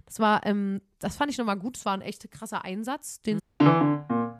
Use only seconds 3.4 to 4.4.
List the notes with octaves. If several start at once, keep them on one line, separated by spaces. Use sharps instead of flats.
D3
E3
D3
A#2